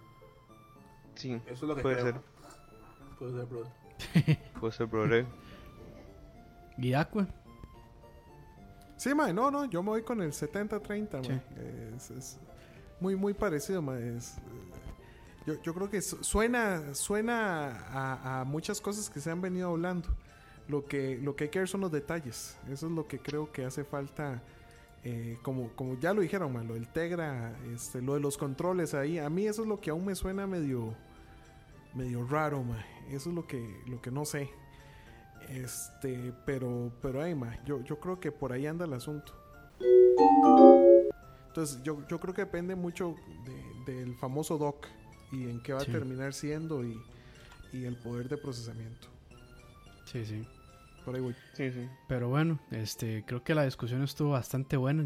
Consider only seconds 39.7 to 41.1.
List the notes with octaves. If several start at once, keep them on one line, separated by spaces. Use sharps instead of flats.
F#4 B4
C#4 D4 A#4 G5 A5
C4 E4 D5 G5 D6 D#6
F4 G#4 C#5